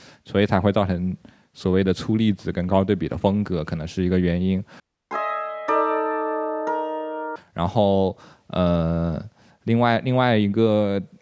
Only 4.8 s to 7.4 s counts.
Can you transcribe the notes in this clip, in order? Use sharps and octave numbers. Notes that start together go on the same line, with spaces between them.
D#5 E5 G#5 C6
D#4 A4 D5
A#4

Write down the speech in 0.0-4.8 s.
所以才会造成。所谓的粗粒子跟高对比的风格可能是一个原因，